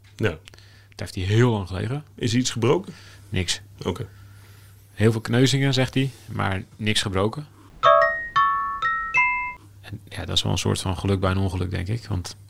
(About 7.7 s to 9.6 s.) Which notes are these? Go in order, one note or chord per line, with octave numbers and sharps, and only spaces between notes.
D5 E5 C#6 D#6 E6
A#6
C#6 E6 A6
E6 A#6
B5 C7 E7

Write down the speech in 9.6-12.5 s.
En ja, dat is wel een soort van geluk bij een ongeluk, denk ik. Want